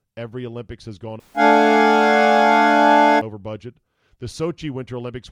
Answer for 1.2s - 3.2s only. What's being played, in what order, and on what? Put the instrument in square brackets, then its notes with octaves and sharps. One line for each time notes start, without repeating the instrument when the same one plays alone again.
[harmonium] A3 D4 F5 F#5 G#5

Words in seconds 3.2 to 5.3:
over budget? The Sochi Winter Olympics